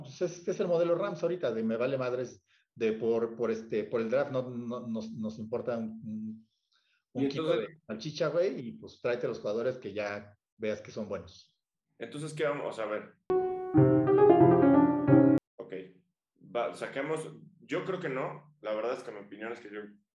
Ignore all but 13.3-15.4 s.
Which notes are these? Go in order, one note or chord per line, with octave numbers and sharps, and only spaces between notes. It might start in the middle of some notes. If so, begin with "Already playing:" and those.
Already playing: F#4
C3 D#3
G4
G#4
F4
C3 F3 E4
G4
C#4
D4
C3 D#3 C#4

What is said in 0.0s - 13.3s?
Pues este es el modelo Rams ahorita, de me vale madres de por, por, este, por el draft, no, no nos, nos, importa un, un de salchicha, güey, y pues tráete los jugadores que ya veas que son buenos. Entonces, ¿qué vamos a ver?